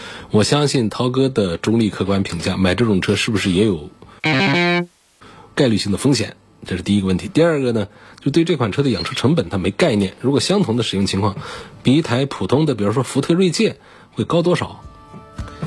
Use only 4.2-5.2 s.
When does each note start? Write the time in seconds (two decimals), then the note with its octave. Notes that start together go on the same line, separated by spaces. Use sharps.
4.25 D#3
4.32 C3
4.39 G3
4.46 C#3
4.53 F3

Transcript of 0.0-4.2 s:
我相信涛哥的中立客观评价，买这种车是不是也有